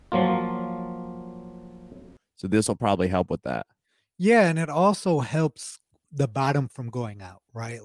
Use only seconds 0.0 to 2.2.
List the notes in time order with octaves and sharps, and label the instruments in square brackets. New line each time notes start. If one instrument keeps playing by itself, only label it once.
[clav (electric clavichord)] F3 F#3 A#3 F4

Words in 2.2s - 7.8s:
So this will probably help with that. Yeah, and it also helps the bottom from going out, right?